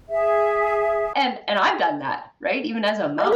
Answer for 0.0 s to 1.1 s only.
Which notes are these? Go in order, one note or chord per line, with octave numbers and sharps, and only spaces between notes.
G#4 E5